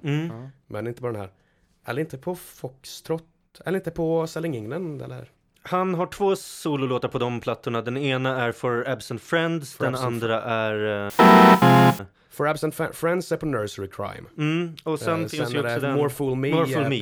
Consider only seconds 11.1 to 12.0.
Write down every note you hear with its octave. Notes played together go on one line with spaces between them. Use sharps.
F#3 G3 A3 B3 E4 A#4
C3 F3 G#3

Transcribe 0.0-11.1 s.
Mm. Ja. Men inte på den här. Eller inte på Foxtrot. Eller inte på Selling England eller? Han har två sololåtar på de plattorna. Den ena är For Absent Friends, For den Absent andra är...